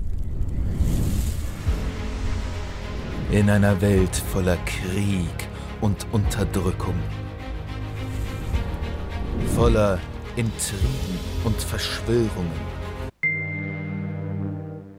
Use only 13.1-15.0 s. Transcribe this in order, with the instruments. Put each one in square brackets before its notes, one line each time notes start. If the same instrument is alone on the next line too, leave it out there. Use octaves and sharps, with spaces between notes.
[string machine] G2 [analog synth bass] D#3 [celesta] C7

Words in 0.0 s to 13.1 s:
In einer Welt voller Krieg und Unterdrückung. Voller Intrigen und Verschwörungen.